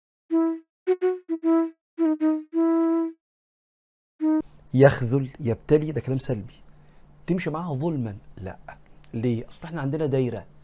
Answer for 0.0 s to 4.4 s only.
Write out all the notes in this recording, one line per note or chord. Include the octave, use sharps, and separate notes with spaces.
E4
F#4
F#4
E4
E4
E4
D#4
D#4
E4
D#4